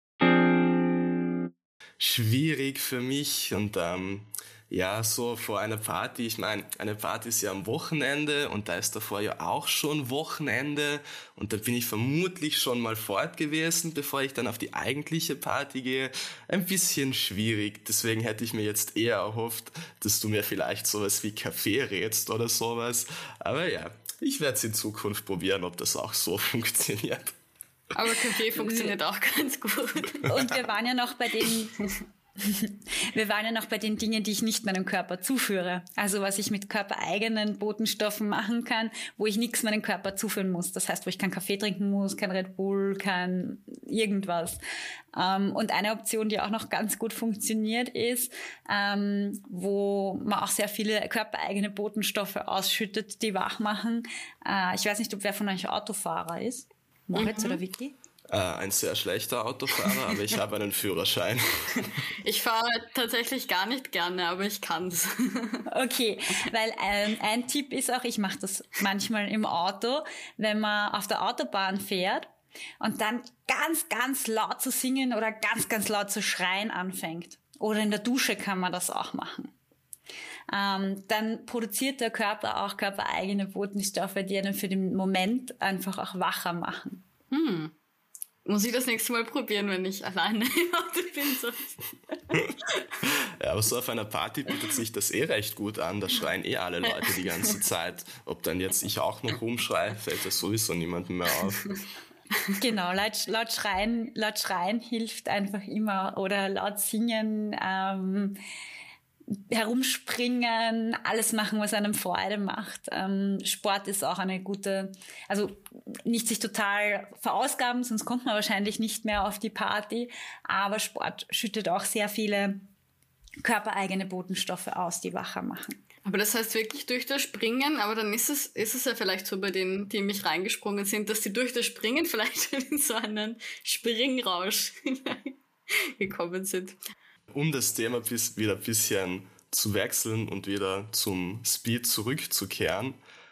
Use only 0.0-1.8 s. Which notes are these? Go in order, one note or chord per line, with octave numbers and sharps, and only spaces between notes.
F3 C4 D4 G#4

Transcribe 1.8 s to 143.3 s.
schwierig für mich und ähm, ja, so vor einer Party, ich meine, eine Party ist ja am Wochenende und da ist davor ja auch schon Wochenende und da bin ich vermutlich schon mal fort gewesen, bevor ich dann auf die eigentliche Party gehe. Ein bisschen schwierig, deswegen hätte ich mir jetzt eher erhofft, dass du mir vielleicht sowas wie Kaffee rätst oder sowas. Aber ja, ich werde es in Zukunft probieren, ob das auch so funktioniert. Aber Kaffee funktioniert auch ganz gut. Und wir waren ja noch bei den wir waren ja noch bei den Dingen, die ich nicht meinem Körper zuführe. Also was ich mit körpereigenen Botenstoffen machen kann, wo ich nichts meinem Körper zuführen muss. Das heißt, wo ich keinen Kaffee trinken muss, kein Red Bull, kein irgendwas. Ähm, und eine Option, die auch noch ganz gut funktioniert, ist, ähm, wo man auch sehr viele körpereigene Botenstoffe ausschüttet, die wach machen. Äh, ich weiß nicht, ob wer von euch Autofahrer ist. Moritz mhm. oder Vicky? Äh, ein sehr schlechter Autofahrer, aber ich habe einen Führerschein. Ich fahre tatsächlich gar nicht gerne, aber ich kann's. Okay, weil ähm, ein Tipp ist auch, ich mache das manchmal im Auto, wenn man auf der Autobahn fährt und dann ganz, ganz laut zu singen oder ganz, ganz laut zu schreien anfängt. Oder in der Dusche kann man das auch machen. Ähm, dann produziert der Körper auch körpereigene Botenstoffe, die einen für den Moment einfach auch wacher machen. Hm. Muss ich das nächste Mal probieren, wenn ich alleine im Auto bin. So. ja, aber so auf einer Party bietet sich das eh recht gut an. Da schreien eh alle Leute die ganze Zeit. Ob dann jetzt ich auch noch rumschreie, fällt das sowieso niemandem mehr auf. Genau, laut, laut, schreien, laut schreien hilft einfach immer oder laut singen. Ähm, herumspringen, alles machen, was einem Freude macht. Ähm, Sport ist auch eine gute, also nicht sich total verausgaben, sonst kommt man wahrscheinlich nicht mehr auf die Party, aber Sport schüttet auch sehr viele körpereigene Botenstoffe aus, die wacher machen. Aber das heißt wirklich durch das Springen, aber dann ist es, ist es ja vielleicht so bei denen, die mich reingesprungen sind, dass die durch das Springen vielleicht in so einen Springrausch gekommen sind um das Thema bis, wieder ein bisschen zu wechseln und wieder zum Speed zurückzukehren.